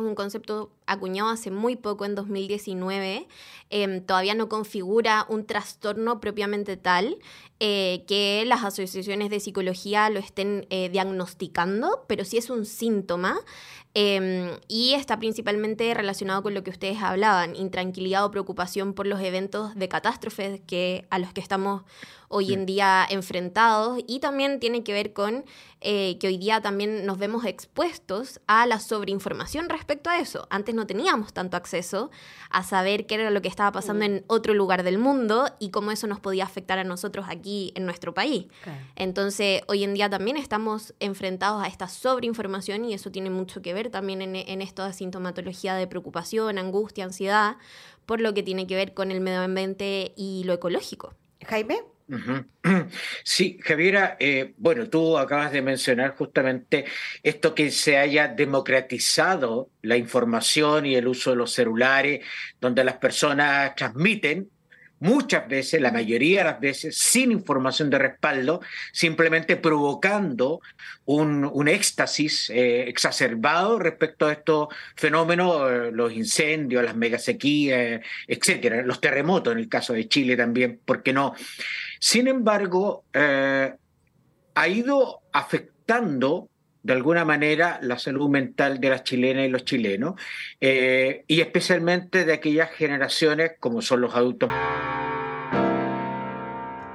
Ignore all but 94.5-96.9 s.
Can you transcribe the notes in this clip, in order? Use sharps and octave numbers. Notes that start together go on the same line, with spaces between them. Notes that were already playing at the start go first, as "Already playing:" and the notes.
Already playing: D2 C3
C3 G3 A#3 E4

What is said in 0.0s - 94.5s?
un concepto acuñado hace muy poco, en 2019. Em, todavía no configura un trastorno propiamente tal. Eh, que las asociaciones de psicología lo estén eh, diagnosticando, pero sí es un síntoma em, y está principalmente relacionado con lo que ustedes hablaban, intranquilidad o preocupación por los eventos de catástrofes que, a los que estamos hoy en día enfrentados y también tiene que ver con eh, que hoy día también nos vemos expuestos a la sobreinformación respecto a eso. Antes no teníamos tanto acceso a saber qué era lo que estaba pasando en otro lugar del mundo y cómo eso nos podía afectar a nosotros aquí en nuestro país. Entonces, hoy en día también estamos enfrentados a esta sobreinformación y eso tiene mucho que ver también en, en esta sintomatología de preocupación, angustia, ansiedad, por lo que tiene que ver con el medio ambiente y lo ecológico. Jaime. Sí, Javiera, eh, bueno, tú acabas de mencionar justamente esto que se haya democratizado la información y el uso de los celulares, donde las personas transmiten muchas veces, la mayoría de las veces, sin información de respaldo, simplemente provocando un, éxtasis eh, exacerbado respecto a estos fenómenos, eh, los incendios, las megasequías, etcétera, los terremotos en el caso de Chile también, ¿por qué no? Sin embargo, eh, ha ido afectando de alguna manera la salud mental de las chilenas y los chilenos, eh, y especialmente de aquellas generaciones como son los adultos